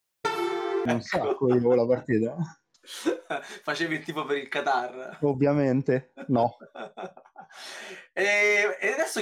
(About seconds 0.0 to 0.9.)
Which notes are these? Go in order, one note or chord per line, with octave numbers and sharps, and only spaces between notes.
F4 G4 A4